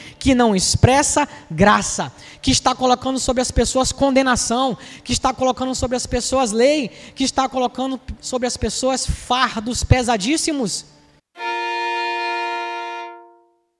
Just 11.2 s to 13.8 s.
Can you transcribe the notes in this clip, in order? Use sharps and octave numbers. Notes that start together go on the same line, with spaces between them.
F4 A#4